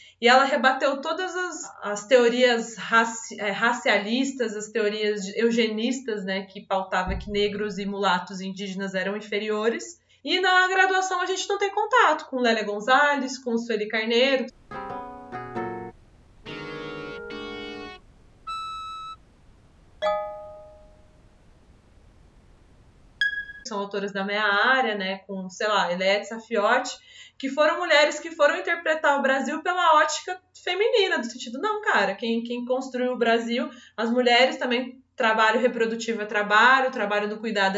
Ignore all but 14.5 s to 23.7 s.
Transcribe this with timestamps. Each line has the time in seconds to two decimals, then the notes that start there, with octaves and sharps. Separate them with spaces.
14.71 G3 C4 C#4 G#4
14.89 B3 C#4
15.32 B2 F#4 G#4
15.55 A#2 F#3 A4
16.46 D3 D#3 F#3 G#3 B3 A#4
17.31 A2 D4 F#4 G4
18.47 E6
20.02 D#5 F5 F#5 G#5 D#6
23.21 G#6